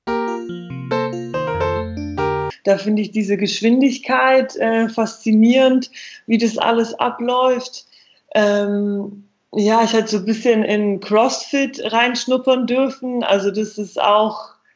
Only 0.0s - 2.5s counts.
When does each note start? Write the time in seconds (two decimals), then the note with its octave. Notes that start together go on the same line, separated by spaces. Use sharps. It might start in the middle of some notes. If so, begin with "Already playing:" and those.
0.07 A#3 G4 A#4
0.28 F4
0.49 F3
0.70 C3
0.91 A#3 A4 C5
1.13 F4
1.34 D#3 C5
1.47 A#4
1.54 F2
1.60 A4 C5
1.76 A3
1.97 D4
2.17 D3 G4 A#4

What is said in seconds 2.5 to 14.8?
Da finde ich diese Geschwindigkeit äh, faszinierend, wie das alles abläuft. Ähm, ja, ich hatte so ein bisschen in CrossFit reinschnuppern dürfen. Also das ist auch